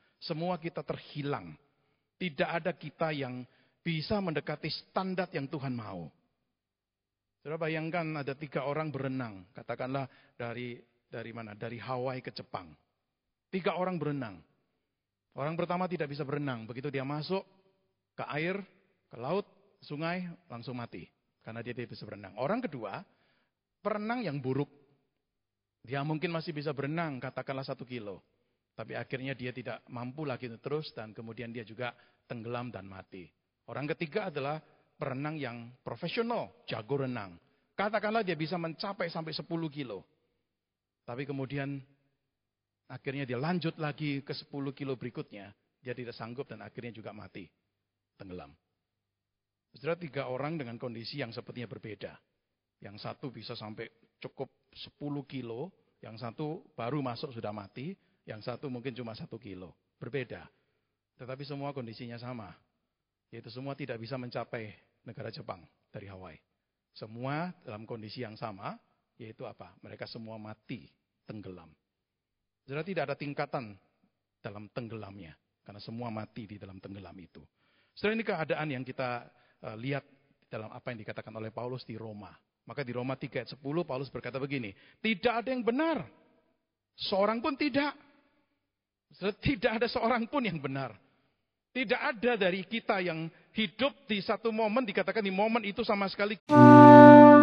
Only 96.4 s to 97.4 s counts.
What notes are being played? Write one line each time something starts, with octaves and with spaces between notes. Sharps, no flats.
B2 D4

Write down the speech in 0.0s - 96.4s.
Semua kita terhilang. Tidak ada kita yang bisa mendekati standar yang Tuhan mau. Saudara bayangkan ada tiga orang berenang, katakanlah dari dari mana? Dari Hawaii ke Jepang. Tiga orang berenang. Orang pertama tidak bisa berenang. Begitu dia masuk ke air, ke laut, sungai, langsung mati. Karena dia tidak bisa berenang. Orang kedua, perenang yang buruk. Dia mungkin masih bisa berenang, katakanlah satu kilo. Tapi akhirnya dia tidak mampu lagi terus dan kemudian dia juga tenggelam dan mati. Orang ketiga adalah perenang yang profesional, jago renang. Katakanlah dia bisa mencapai sampai 10 kilo. Tapi kemudian akhirnya dia lanjut lagi ke 10 kilo berikutnya. Dia tidak sanggup dan akhirnya juga mati. Tenggelam. Saudara tiga orang dengan kondisi yang sepertinya berbeda. Yang satu bisa sampai cukup 10 kilo. Yang satu baru masuk sudah mati. Yang satu mungkin cuma satu kilo. Berbeda. Tetapi semua kondisinya sama. Yaitu semua tidak bisa mencapai negara Jepang dari Hawaii. Semua dalam kondisi yang sama, yaitu apa? Mereka semua mati, tenggelam. Jadi tidak ada tingkatan dalam tenggelamnya. Karena semua mati di dalam tenggelam itu. Setelah ini keadaan yang kita uh, lihat dalam apa yang dikatakan oleh Paulus di Roma. Maka di Roma 3 ayat 10 Paulus berkata begini. Tidak ada yang benar. Seorang pun tidak. Tidak ada seorang pun yang benar. Tidak ada dari kita yang hidup di satu momen, dikatakan di momen itu sama sekali